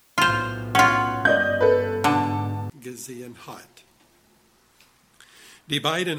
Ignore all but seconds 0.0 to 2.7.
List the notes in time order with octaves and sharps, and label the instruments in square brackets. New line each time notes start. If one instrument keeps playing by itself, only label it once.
[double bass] B1 A2 [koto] F4 C5
[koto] C#4 F4 [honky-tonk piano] F#5
[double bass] G1 G2 [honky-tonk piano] D5 D#5 G6
[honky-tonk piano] A4 B4
[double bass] G#2 B2 [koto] D3 [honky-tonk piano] A5